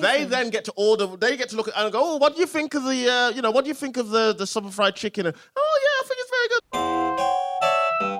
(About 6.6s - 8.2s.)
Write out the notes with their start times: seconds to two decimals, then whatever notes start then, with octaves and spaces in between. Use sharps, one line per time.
6.73 E2 E4 C5 F5 F#5 C6 D6
7.18 C#5 F#5 G5
7.62 C#5 D5 E5 A5 E6
8.01 G2 F5 G5